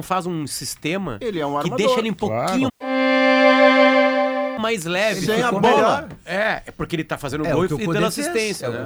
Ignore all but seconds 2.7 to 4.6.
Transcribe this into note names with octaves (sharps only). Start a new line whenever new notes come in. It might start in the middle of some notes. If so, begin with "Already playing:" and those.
C4 D5